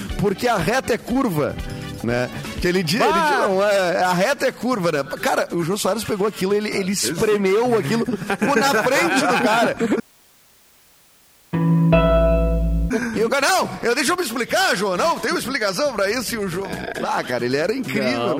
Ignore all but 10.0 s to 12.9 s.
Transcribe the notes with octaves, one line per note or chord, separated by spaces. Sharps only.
E3 C#4
A1 F3 B4 E5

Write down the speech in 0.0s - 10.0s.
porque a reta é curva. Né? Que ele diz, ele diz, não, é, a reta é curva, né? Cara, o Jô Soares pegou aquilo, ele, ele espremeu aquilo por na frente do cara.